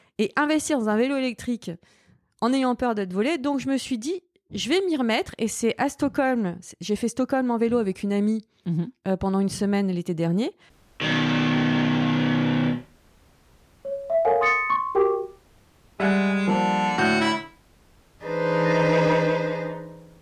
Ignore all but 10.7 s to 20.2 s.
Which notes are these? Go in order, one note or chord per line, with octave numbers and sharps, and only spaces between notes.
B2 D#3
C#5
E5
A4 A#4 C#5 F5 F#5 G#5
C6 D#6 A6 C#7
C6 C#6
F#4 G4 A#4 G5 D6
G3 G#3 E5 F#5 G#5
D3 F3 A#3
A2 D3 F#4 G6
E4
E3 D4 D#4 G#4 B4 C5